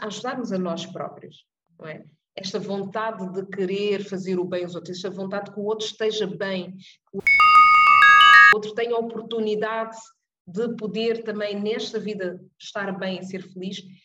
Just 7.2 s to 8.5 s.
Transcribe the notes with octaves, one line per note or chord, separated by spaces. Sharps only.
C#7
D#6
D#6
D#6
D6
G#6
F#7
A#6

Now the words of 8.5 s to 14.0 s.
outro tenha a oportunidade de poder também nesta vida estar bem e ser feliz,